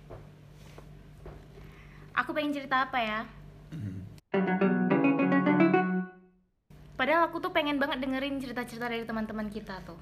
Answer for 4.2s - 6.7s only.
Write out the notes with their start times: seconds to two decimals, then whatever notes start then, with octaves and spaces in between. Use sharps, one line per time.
4.34 G2 F#3 G3
4.47 F#3
4.61 E2 B2 F#3 G3
4.89 D2 C#3 E3 G3
5.04 C#4
5.18 D2 C#3 F#3 C#4
5.32 C#4
5.46 G2 D3 F#3 D4
5.60 E4
5.74 F#3 F#4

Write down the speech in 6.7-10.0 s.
Padahal aku tuh pengen banget dengerin cerita-cerita dari teman-teman kita tuh.